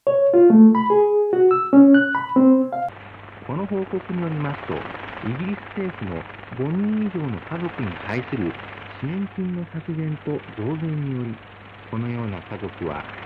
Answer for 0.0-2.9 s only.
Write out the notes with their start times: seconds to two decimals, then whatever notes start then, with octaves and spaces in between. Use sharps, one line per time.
0.07 C#5
0.34 F4
0.50 A3
0.75 B5
0.90 G#4
1.33 F#4
1.51 E6
1.73 C#4
1.94 F#6
2.15 B5
2.36 C4
2.73 F5